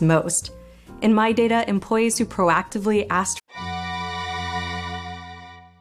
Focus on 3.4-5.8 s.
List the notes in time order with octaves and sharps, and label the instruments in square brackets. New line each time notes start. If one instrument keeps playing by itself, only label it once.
[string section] F2 F#5 B5 D6 A#6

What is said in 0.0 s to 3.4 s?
most. In my data, employees who proactively asked